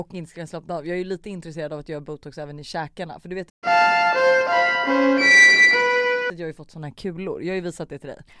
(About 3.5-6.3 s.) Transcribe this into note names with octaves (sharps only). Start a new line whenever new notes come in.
F5 A5
C5
F5 B5
C#4 C5
B6 D7
B4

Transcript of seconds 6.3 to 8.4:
att jag har ju fått såna här kulor, jag har ju visat det till dig.